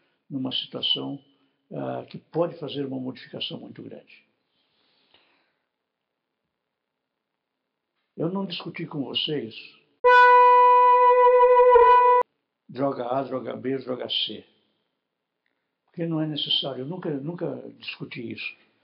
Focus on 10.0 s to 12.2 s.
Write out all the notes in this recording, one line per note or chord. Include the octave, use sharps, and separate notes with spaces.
B4
A#4
B4